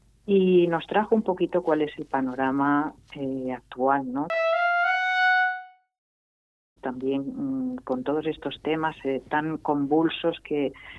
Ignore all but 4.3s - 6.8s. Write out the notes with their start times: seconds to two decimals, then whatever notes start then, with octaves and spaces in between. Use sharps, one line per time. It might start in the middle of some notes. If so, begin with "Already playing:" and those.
Already playing: E5
4.53 F5
4.84 F#5